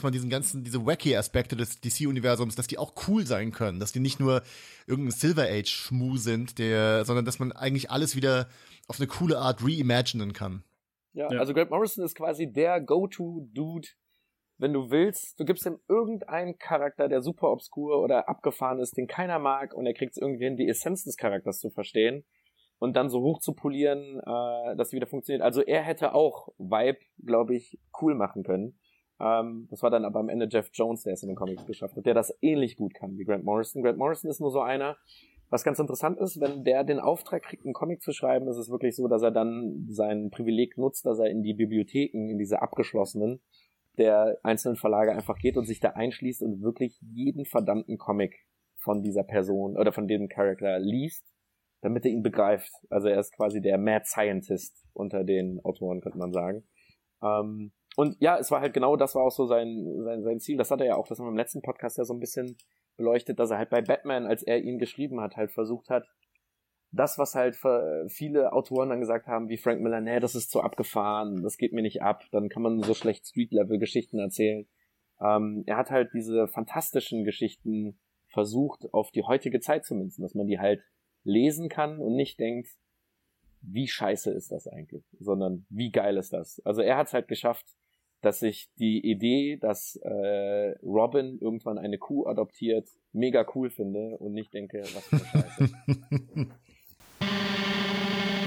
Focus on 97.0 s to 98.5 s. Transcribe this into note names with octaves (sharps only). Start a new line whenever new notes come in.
G3 G#3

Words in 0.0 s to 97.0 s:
man diesen ganzen, diese wacky Aspekte des DC-Universums, dass die auch cool sein können, dass die nicht nur irgendein Silver Age-Schmu sind, der, sondern dass man eigentlich alles wieder auf eine coole Art reimaginen kann. Ja, ja, also Grant Morrison ist quasi der Go-To-Dude wenn du willst, du gibst ihm irgendeinen Charakter, der super obskur oder abgefahren ist, den keiner mag, und er kriegt es irgendwie hin, die Essenz des Charakters zu verstehen und dann so hoch zu polieren, äh, dass sie wieder funktioniert. Also er hätte auch Vibe, glaube ich, cool machen können. Ähm, das war dann aber am Ende Jeff Jones, der es in den Comics geschafft hat, der das ähnlich gut kann wie Grant Morrison. Grant Morrison ist nur so einer, was ganz interessant ist, wenn der den Auftrag kriegt, einen Comic zu schreiben, ist es wirklich so, dass er dann sein Privileg nutzt, dass er in die Bibliotheken, in diese abgeschlossenen, der einzelnen Verlage einfach geht und sich da einschließt und wirklich jeden verdammten Comic von dieser Person oder von dem Charakter liest damit er ihn begreift. Also er ist quasi der Mad Scientist unter den Autoren, könnte man sagen. Ähm, und ja, es war halt genau, das war auch so sein, sein, sein Ziel. Das hat er ja auch, das haben wir im letzten Podcast ja so ein bisschen beleuchtet, dass er halt bei Batman, als er ihn geschrieben hat, halt versucht hat, das, was halt viele Autoren dann gesagt haben, wie Frank Miller, nee, das ist zu abgefahren, das geht mir nicht ab, dann kann man so schlecht Street-Level-Geschichten erzählen. Ähm, er hat halt diese fantastischen Geschichten versucht, auf die heutige Zeit zu münzen, dass man die halt lesen kann und nicht denkt, wie scheiße ist das eigentlich, sondern wie geil ist das. Also er hat es halt geschafft, dass ich die Idee, dass äh, Robin irgendwann eine Kuh adoptiert, mega cool finde und nicht denke, was für Scheiße.